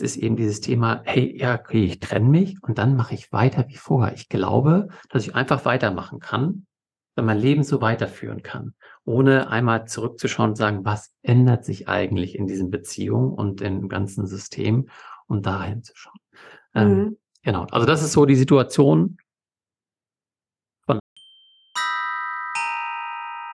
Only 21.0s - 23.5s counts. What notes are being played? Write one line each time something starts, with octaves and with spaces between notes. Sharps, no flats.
G7
B5 D#6 E6 G6 A#6 B6
G#5 A#5 D7 D#7 F7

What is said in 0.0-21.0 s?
ist eben dieses Thema, hey, ja, okay, ich trenne mich und dann mache ich weiter wie vorher. Ich glaube, dass ich einfach weitermachen kann, wenn mein Leben so weiterführen kann, ohne einmal zurückzuschauen und sagen, was ändert sich eigentlich in diesen Beziehungen und im ganzen System und da hinzuschauen. Ähm, mhm. Ähm, genau, also das ist so die Situation von